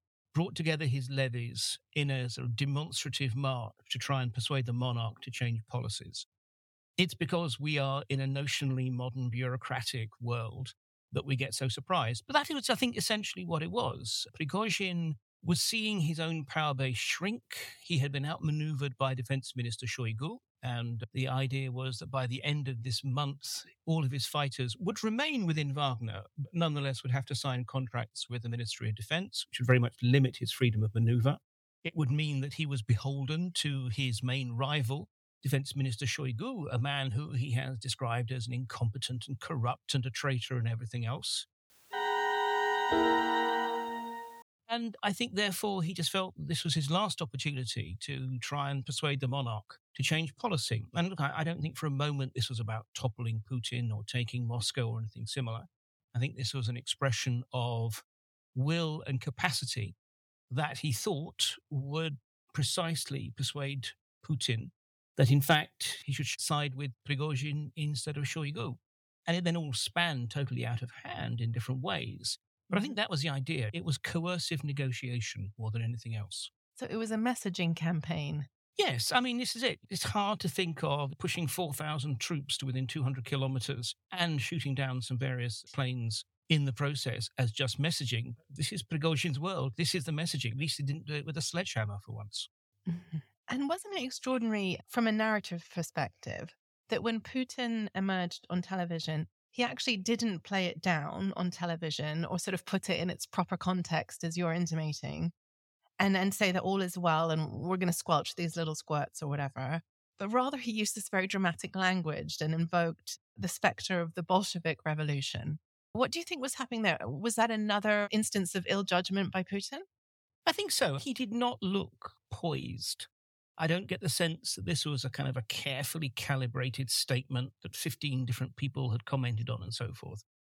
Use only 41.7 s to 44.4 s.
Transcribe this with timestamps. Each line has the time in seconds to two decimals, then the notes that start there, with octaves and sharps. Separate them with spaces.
41.93 G#4 F#5 G5 A#5 B5
42.91 A#3 E4 G#4 A#4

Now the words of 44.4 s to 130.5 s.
And I think, therefore, he just felt this was his last opportunity to try and persuade the monarch to change policy. And look, I, don't think for a moment this was about toppling Putin or taking Moscow or anything similar. I think this was an expression of will and capacity that he thought would precisely persuade Putin that, in fact, he should side with Prigozhin instead of Shoigu. And it then all spanned totally out of hand in different ways. But I think that was the idea. It was coercive negotiation more than anything else. So it was a messaging campaign. Yes, I mean, this is it. It's hard to think of pushing 4,000 troops to within 200 kilometers and shooting down some various planes in the process as just messaging. This is Prigozhin's world. This is the messaging. At least he didn't do it with a sledgehammer for once. Mm-hmm. And wasn't it extraordinary from a narrative perspective that when Putin emerged on television, he actually didn't play it down on television or sort of put it in its proper context as you're intimating and and say that all is well and we're going to squelch these little squirts or whatever. But rather he used this very dramatic language and invoked the specter of the bolshevik revolution. What do you think was happening there? Was that another instance of ill judgment by putin? I think so. He did not look poised I don't get the sense that this was a kind of a carefully calibrated statement that 15 different people had commented on and so forth.